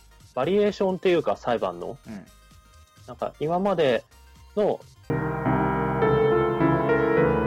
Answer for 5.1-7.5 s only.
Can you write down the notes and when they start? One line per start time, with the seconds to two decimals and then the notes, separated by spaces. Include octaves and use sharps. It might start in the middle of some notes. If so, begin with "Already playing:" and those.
Already playing: C2 C3 D#3 A#4
5.45 C2 C3 D#3
6.02 C#2 C#3 E3 A4
6.32 F4
6.60 C#2 C#3 E3 E4
6.89 A#4
7.17 D2 C#3 E3 B4